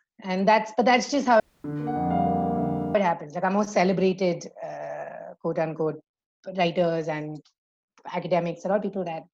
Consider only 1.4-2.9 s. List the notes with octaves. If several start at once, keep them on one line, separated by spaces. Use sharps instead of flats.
D3
A#3
F#5
F2
G3 F5
A#3
A#3
D3 E5